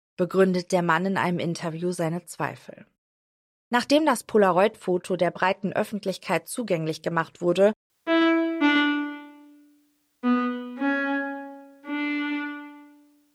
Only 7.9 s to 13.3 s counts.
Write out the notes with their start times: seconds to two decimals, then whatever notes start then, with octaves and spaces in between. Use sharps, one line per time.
8.07 E4
8.62 D4
10.24 B3
10.79 C#4
11.87 D4